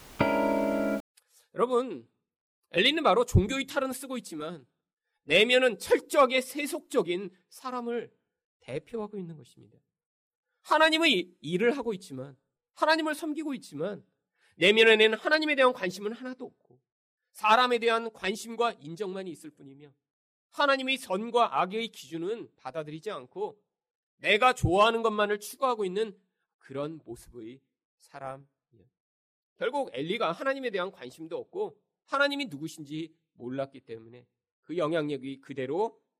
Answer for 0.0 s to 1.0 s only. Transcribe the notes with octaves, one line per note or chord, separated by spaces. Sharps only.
G#3 C#4 D4 E4 A#4